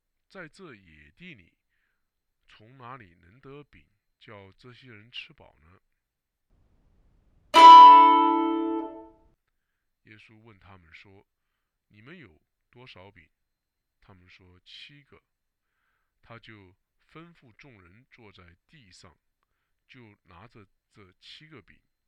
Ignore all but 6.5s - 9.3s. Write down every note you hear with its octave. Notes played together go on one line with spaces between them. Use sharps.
D4 E4 A4 B5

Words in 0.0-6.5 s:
：“在这野地里，从哪里能得饼叫这些人吃饱呢？”